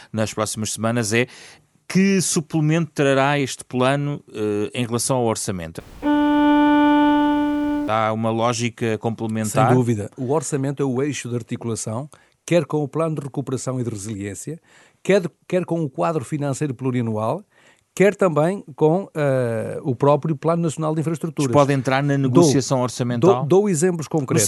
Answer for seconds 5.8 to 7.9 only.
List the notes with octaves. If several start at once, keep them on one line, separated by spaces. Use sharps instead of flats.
D4